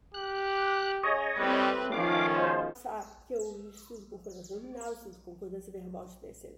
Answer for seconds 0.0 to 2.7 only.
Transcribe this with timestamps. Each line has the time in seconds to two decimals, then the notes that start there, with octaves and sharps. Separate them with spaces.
0.14 G4 F#6
1.03 C#3 G#4 C#5 D#5
1.38 A2 G3 C4 B4
1.92 D#3 F3 C#4 F5 D6
2.35 B2 G#3 F4 C5